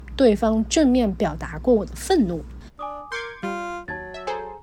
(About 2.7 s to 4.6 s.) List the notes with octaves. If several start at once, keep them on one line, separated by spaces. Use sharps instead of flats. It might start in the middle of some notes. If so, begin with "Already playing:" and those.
D4 G#5 D6 D#6
A#4 C6 D6 G6 G#6 C#7 D7
G3 F4
D#2 F#3 A5 G#6 A6
E5
G#4 A4 C5 G#5 A#5